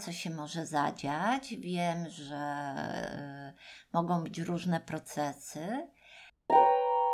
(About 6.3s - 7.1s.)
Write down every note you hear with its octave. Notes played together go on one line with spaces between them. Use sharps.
B4 C#5 G5 A#5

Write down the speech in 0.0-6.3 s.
co się może zadziać, wiem, że e, mogą być różne procesy.